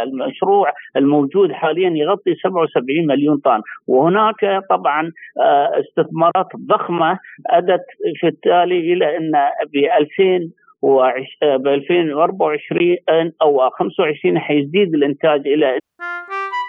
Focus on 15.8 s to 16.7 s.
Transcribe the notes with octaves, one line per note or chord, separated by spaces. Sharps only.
F4
G4
B5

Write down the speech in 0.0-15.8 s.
المشروع الموجود حاليا يغطي 77 مليون طن. وهناك طبعا آه، استثمارات ضخمة أدت في التالي إلى أن ب 2000 ب 2024 أو 25 حيزيد الإنتاج إلى